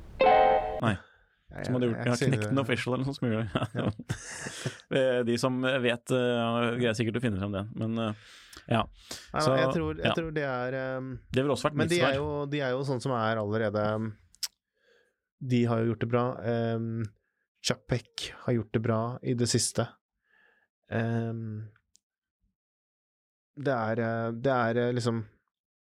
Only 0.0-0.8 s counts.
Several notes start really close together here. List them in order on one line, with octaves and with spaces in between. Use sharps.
C5 A4 F#5 G5 D#5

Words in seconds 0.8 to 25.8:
Nei. Ja, Som hadde gjort, ja, det. Knekten Official eller noe sånt som gjorde ja. Eh, De som vet, uh, greier sikkert å finne frem det, men eh, ja. Så, jeg, tror, jeg tror det er um, Det ville også vært Men de er, jo, de er jo sånn som er allerede De har jo gjort det bra. Um, Chapek har gjort det bra i det siste. Um, det er Det er liksom